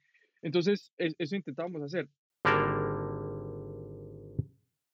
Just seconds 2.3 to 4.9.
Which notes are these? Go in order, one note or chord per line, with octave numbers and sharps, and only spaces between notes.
G#1 D3 G3 A#3 A#4 A5